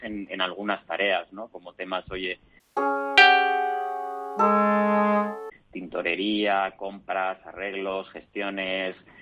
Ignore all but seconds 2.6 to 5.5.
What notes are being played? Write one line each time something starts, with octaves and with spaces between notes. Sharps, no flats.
C#4 G#4
G4 F#5
G#3 A4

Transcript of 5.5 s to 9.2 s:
tintorería, compras, arreglos, gestiones,